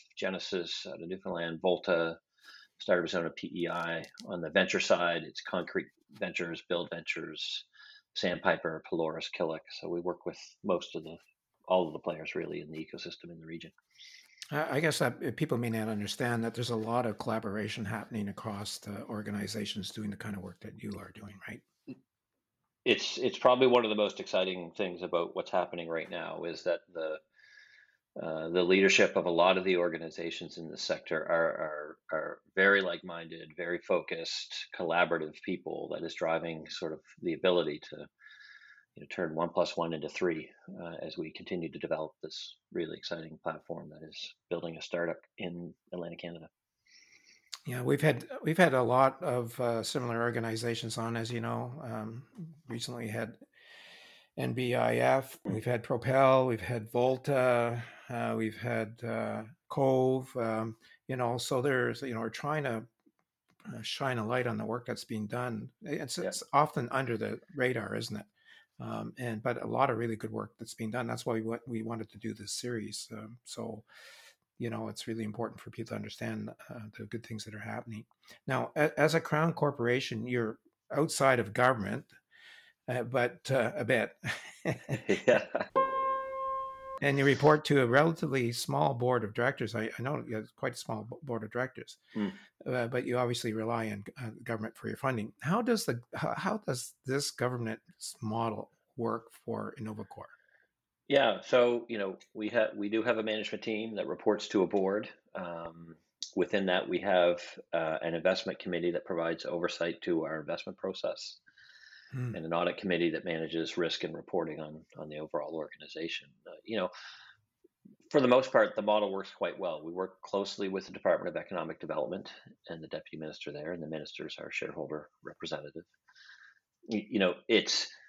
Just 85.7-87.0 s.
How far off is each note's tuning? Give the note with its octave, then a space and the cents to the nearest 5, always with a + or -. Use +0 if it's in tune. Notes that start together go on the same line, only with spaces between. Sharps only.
C5 +30